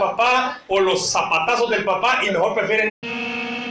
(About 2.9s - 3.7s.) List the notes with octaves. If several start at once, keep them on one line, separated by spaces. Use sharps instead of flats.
A#3 B3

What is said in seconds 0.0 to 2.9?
papá o los zapatazos del papá y mejor prefieren